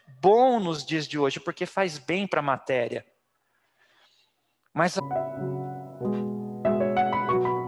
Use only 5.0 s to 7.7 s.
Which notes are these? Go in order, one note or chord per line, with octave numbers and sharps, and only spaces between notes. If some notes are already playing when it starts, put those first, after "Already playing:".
Already playing: C#3 B5
F#5
E5
C#3 F#3
B2 G#3
B2 G#3 E5
C#5
F#5
B5
B2 F#3 C#6
B5